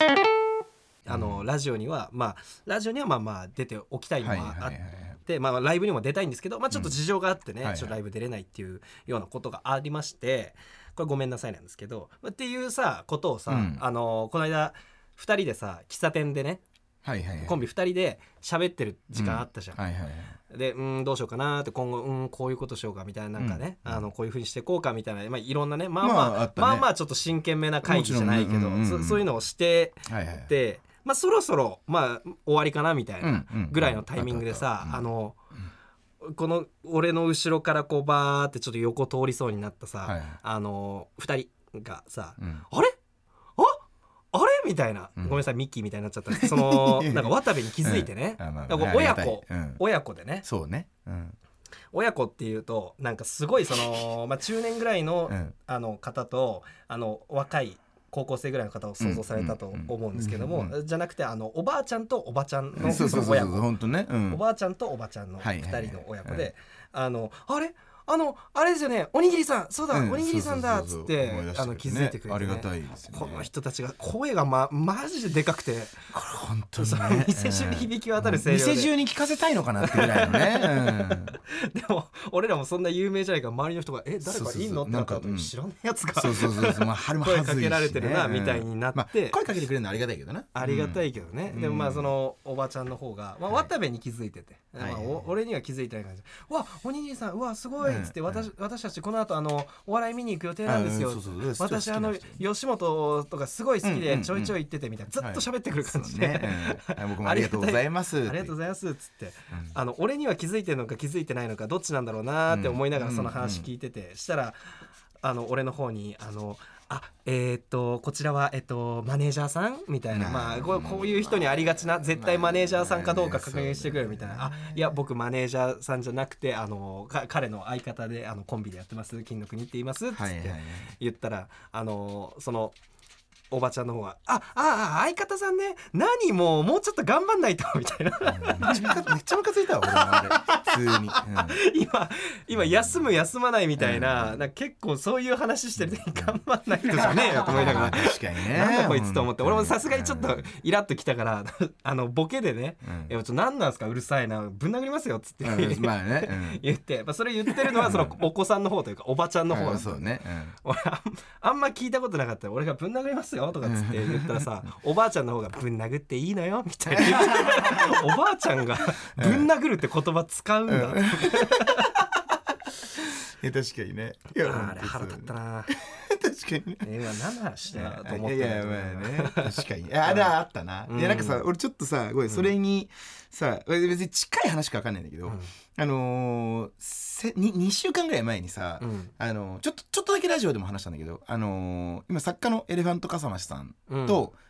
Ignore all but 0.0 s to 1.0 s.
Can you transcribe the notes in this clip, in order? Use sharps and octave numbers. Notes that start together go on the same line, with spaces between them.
D#4
C#4
G4
A4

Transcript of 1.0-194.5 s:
あの、うん。ラジオにはまあラジオにはまあまあ出ておきたいのはあっはいはいはい。はいで、まあ、ライブにも出たいんですけど、まあ、ちょっと事情があってね、うんはいはい。ちょっとライブ出れないっていうようなことがありましてこれごめんなさいなんですけどまあっていうさことをさ、うん。あのこの間 2人でさ喫茶店でね はいはいはい。コンビ2人で喋ってる時間あったじゃん。はいはいはい。でうんどうしようかなって今後うんこういうことしようかみたいななんかね、うん。あのこういうふうにしていこうかみたいな、まあ、いろんなねまあまあ、まああったね。まあまあちょっと真剣めな会議じゃないけど、もちろんねうんうんうん。そそういうのをしてはいはいで、まあ、そろそろ、まあ、終わりかなみたいうんうなん。ぐらいのタイミングでさ、あの、この俺の後ろからこうバーってちょっと横通りそうになったさ、はいはい。あの2人がさ「うん。あれ？ああれ?」みたいな、うん。ごめんなさいミッキーみたいになっちゃった。んですその なんか渡部に気づいてね、うん。あまあ親子、うん。親子でね。そうね。うん。親子っていうとなんかすごいその、 まあ、中年ぐらいの,、うん。あの方とあの若い高校生ぐらいの方を想像されたと思うんですけども、うん。うん。じゃなくてあのおばあちゃんとおばちゃんのそうそうそうそう。親子。本当ね。うん。おばあちゃんとおばちゃんのはいはいはい2人の親子うんで、あのあれ？あのあれですよね。おにぎりさん。そうだ、うん。おにぎりさんだ。っつってあの気づいてくれて、ね、ありがたいですよね。この人たちが声がまマジででかくて。これ本当にね。店中に響き渡る声量で。店中に聞かせたいのかなってぐらいのね。でも俺らもそんな有名じゃないから周りの人が「え誰かいんの?」ってなった後そうそうそうなん知らねえやつが。そうそうそうそう。まあはるま声かけられてるなみたいになって。まあ声かけてくれるのはありがたいけどな。ありがたいいけどね、うん。でもまあそのおばちゃんの方が、まあ、渡部に気づいてて、はい。まあ、お俺には気づいてない感じ。で「うわおにぎりさんうわすごい」っつって、うん私私たちこの後あのお笑い見に行く予定なんですよ、私あの吉本とかすごい好きでちょいちょい行っててみたいな。ずっと喋ってくる感じで、僕もありがとうございます。ありがとうございますっつって、うん。あの俺には気づいてるのか気づいてないのかどっちなんだろうなって思いながらその話聞いてて、したらあの俺の方にあのあえーっとこちらはえっとマネージャーさんみたいな、うんまあこうこういう人にありがちな絶対マネージャーさんかどうか確認してくれるみたいな、あいや僕マネージャーさんじゃなくてあのか彼の相方であのコンビでやってます。金の国って言います。っつって、言ったらあのそのおばちゃんの方は「あああ相方さんね。何もうもうちょっと頑張んないと」 みたいな。めっちゃムカついたわ俺もあれ。普通に、今今休む休まないみたいな,、なんか結構そういう話してる時に頑張んない人じゃねえよ と思いながら。確かにね。なんだこいつと思って。俺もさすがにちょっとうん。イラッときたからあのボケでねうん「いやちょ何なんすか？うるさいな。ぶん殴りますよ」っつって、うんまあね、うん。言って、まあ、それ言ってるのはそのお子さんの方というかおばちゃんの方。うそうね、俺あんあんま聞いたことなかった。俺がぶん殴りますよとかっつって言ったらさ おばあちゃんの方がぶん殴っていいのよみたいな。おばあちゃんがぶん殴るって言葉使うんだ、うん、いや確かにね。いやあれ腹立ったな確かに。ねえ今何の話だよと思っていやいやまあね。確かに。いやあれはあったな、うん。いやなんかさ俺ちょっとさごめんそれにさ別に近い話か分かんないんだけど、うん。あのー、せ 2, 2週間ぐらい前にさ、うん。あのーちょっとちょっとだけラジオでも話したんだけど、あのー今作家のエレファント笠間さんと